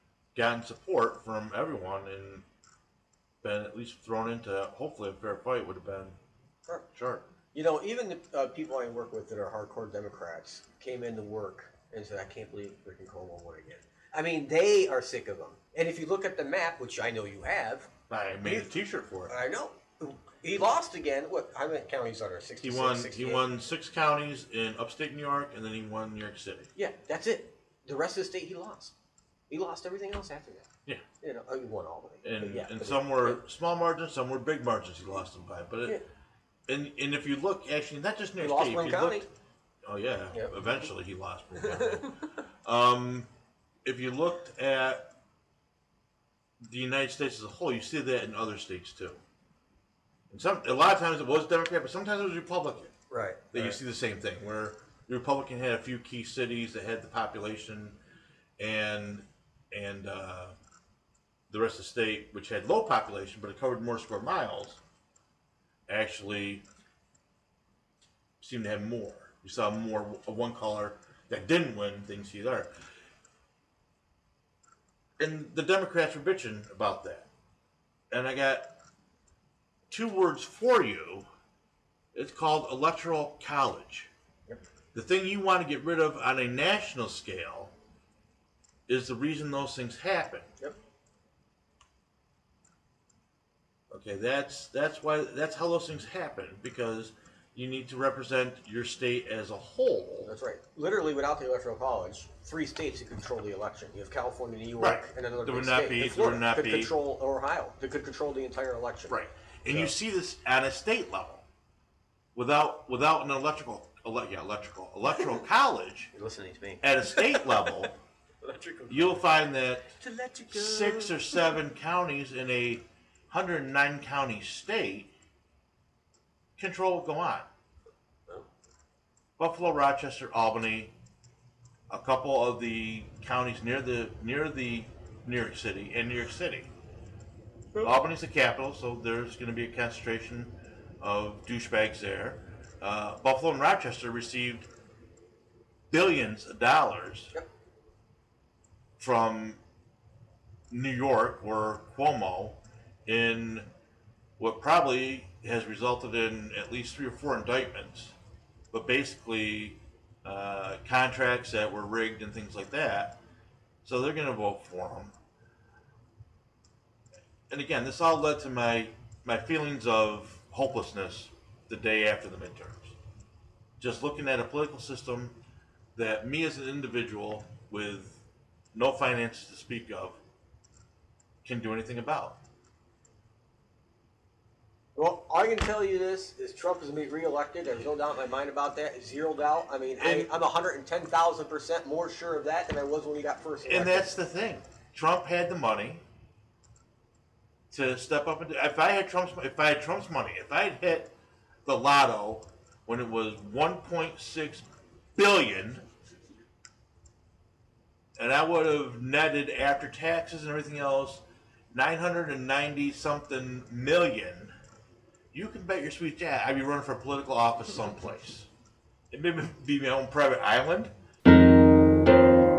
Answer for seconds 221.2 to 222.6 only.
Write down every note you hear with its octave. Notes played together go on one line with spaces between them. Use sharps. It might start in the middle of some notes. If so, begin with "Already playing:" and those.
F2 D#3 G#3 D#4 A#4
D#2 D#3 C4 F4 C5